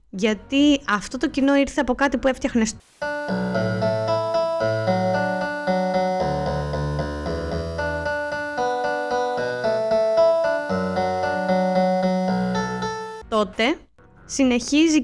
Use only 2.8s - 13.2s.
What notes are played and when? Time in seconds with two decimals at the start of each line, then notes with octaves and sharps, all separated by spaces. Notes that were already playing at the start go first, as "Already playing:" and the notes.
3.02 D4
3.29 B1
3.55 A2
3.82 A3
4.08 E4
4.34 E4
4.61 A2
4.87 F#3
5.14 D4
5.41 D4
5.67 F#3
5.94 F#3
6.20 D2
6.46 D2
6.73 D2
6.99 D2
7.26 E2
7.52 E2
7.79 D4
8.06 D4
8.32 D4
8.58 B3
8.84 D4
9.11 B3
9.38 B2
9.64 A3
9.91 A3
10.17 E4
10.44 D4
10.70 F#2
10.96 F#3
11.23 D4
11.49 F#3
11.75 F#3
12.03 F#3
12.28 B1
12.55 A4
12.82 A4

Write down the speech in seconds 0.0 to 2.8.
γιατί αυτό το κοινό ήρθε από κάτι που έφτιαχνες